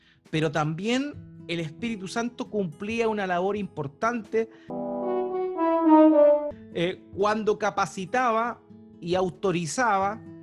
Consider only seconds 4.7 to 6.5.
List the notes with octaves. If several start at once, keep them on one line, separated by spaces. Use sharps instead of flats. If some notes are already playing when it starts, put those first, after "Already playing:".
Already playing: E3 G3 B3
F#4
F#4
E4
D#4
D4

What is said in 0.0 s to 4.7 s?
pero también el Espíritu Santo cumplía una labor importante